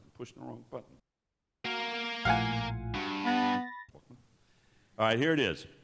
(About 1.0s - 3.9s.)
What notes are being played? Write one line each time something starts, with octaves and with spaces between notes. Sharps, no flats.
A#3 F#4 A#4
A#1 A2 F4 F5 F#5 G#5
G2 F#4
B3 B5 A6 A#6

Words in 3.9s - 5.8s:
All right, here it is.